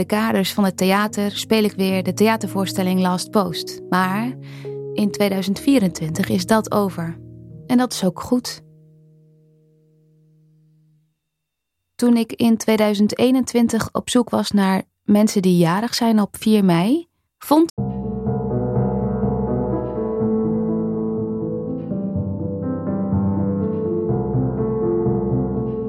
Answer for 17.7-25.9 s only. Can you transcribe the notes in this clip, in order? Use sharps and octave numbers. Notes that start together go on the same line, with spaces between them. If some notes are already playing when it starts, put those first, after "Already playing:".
C2
A3
C2
B2
C2
A3
C2
B2
E4
A3
A2
E3
E4
A3
A2
E3
C4
G3
G2
E3
C4
G3
G2
E3
A3
F3
C2
C3
A3
F3
C2
C3
A3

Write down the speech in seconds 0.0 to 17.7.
kaders van het theater speel ik weer de theatervoorstelling Last Post. Maar in 2024 is dat over. En dat is ook goed. Toen ik in 2021 op zoek was naar mensen die jarig zijn op 4 mei, vond